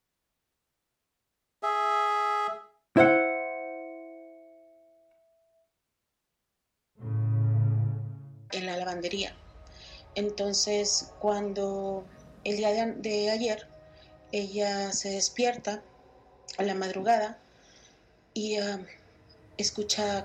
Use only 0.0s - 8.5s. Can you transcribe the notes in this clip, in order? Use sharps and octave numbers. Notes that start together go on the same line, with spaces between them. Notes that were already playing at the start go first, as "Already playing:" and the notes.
G#4 E5
E4 C5 E5 F#5 C#7
A2 C#3